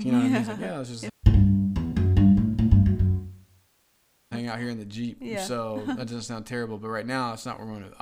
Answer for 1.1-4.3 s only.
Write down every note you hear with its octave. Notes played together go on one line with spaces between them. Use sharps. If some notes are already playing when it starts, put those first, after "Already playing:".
A2
G2
E2
F#2
G2
A2
A2
G2
F#2
F#2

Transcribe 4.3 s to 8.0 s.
hang out here in the jeep. Yeah. So that doesn't sound terrible, but right now, it's not where I want to.